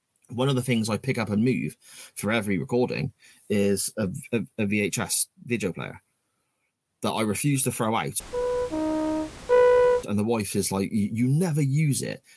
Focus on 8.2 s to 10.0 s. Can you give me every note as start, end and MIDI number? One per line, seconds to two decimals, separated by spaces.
8.34 8.65 71
8.72 9.24 63
9.51 9.96 71